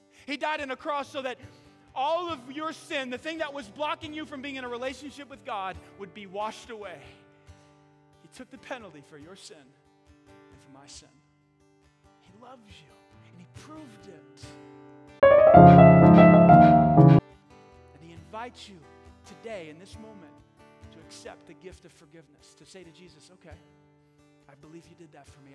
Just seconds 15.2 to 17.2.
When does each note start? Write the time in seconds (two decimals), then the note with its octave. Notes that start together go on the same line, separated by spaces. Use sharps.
15.23 C#5
15.31 D5
15.38 D#5
15.47 E5
15.54 F2 C#3 F3 F5
15.78 E5
16.02 G#2 F3
16.18 E5
16.34 E5
16.49 D#2 D#3 F5
16.97 C#3 E3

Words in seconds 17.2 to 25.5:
And He invites you today, in this moment, to accept the gift of forgiveness, to say to Jesus, okay, I believe you did that for me.